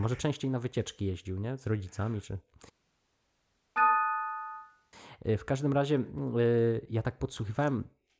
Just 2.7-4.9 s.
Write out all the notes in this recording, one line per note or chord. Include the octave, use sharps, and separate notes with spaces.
A5 D#6 F#6 A6 D#7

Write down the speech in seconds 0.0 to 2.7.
Może częściej na wycieczki jeździł, nie? Z rodzicami, czy.